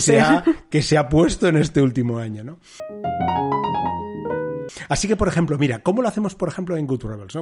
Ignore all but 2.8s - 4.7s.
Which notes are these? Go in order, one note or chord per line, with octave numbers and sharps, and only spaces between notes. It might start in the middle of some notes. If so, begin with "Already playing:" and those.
Already playing: D#5
G#3
F1 F5
F2 F#5
A#5
C#3 G#5
G#3 B5
F1 A#5
G#5
F2 A#5
G#3
D#2
A#4
D#2 B4
C#3